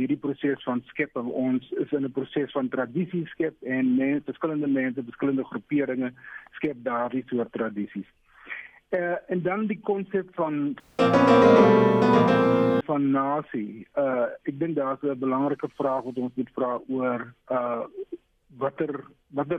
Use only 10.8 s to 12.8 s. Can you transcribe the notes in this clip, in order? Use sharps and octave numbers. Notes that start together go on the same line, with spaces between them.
A#2 F3 A#3 C4
B3 C#4
A#3 C4
G#3 A#3
B2 G3 A3
B3
A#2 F3 G#3 A#3
A#3 C4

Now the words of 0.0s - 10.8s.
hierdie proses van skepping. Ons is in 'n proses van tradisie skep en mense, verskillende mense, verskillende groeperinge skep daardie soort tradisies. Uh, en dan die konsep van